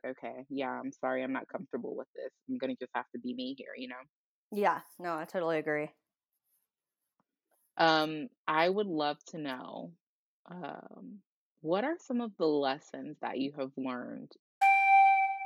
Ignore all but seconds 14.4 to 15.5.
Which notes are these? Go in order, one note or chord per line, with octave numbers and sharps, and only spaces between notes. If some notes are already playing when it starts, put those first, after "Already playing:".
G5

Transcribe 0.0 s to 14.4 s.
"Okay, yeah, I'm sorry, I'm not comfortable with this. I'm gonna just have to be me here," you know? Yeah, no, I totally agree. Um, I would love to know, um, what are some of the lessons that you have learned